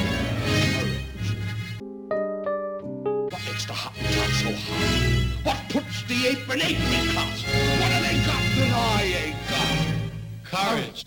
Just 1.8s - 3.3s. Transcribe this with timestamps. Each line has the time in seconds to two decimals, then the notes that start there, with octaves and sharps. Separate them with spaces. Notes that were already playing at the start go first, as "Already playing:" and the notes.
Already playing: G#3 C4 G4
2.10 G3 D4 G#4 D#5
2.46 D5
2.82 C3 G3 D4
3.06 G#4